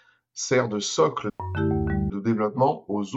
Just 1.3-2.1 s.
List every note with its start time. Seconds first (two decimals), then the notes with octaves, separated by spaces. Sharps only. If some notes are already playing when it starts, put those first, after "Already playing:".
1.40 F#2
1.55 D3 A3 E4 G4
1.71 D2
1.87 D3 G3